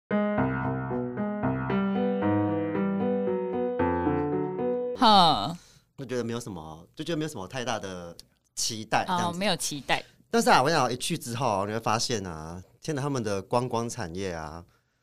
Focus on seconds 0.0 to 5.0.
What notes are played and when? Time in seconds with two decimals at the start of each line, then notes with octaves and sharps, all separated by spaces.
0.11 G#3
0.38 C2
0.64 C2
0.90 B2
1.17 G#3
1.43 C2
1.70 G3
1.95 B3
2.22 G#2
2.48 E3
2.75 G3
3.00 B3
3.27 F#3
3.53 B3
3.79 F2
4.06 D3
4.32 F#3
4.59 B3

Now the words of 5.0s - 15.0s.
嗯，就觉得没有什么，就觉得没有什么太大的期待。哦，没有期待。但是啊，我想一去之后，你会发现啊，现在他们的观光产业啊，